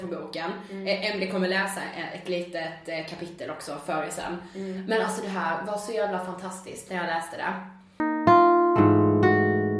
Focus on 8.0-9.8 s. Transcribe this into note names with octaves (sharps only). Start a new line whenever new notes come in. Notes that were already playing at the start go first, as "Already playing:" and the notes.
Already playing: A#3 D#4
F4
G#2 E3 A3
F#4